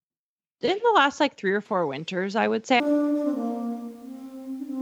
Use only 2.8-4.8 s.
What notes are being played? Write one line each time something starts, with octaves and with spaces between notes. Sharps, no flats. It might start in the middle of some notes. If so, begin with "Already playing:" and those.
Already playing: D4
D4
C4
A#3
C4
D4
C4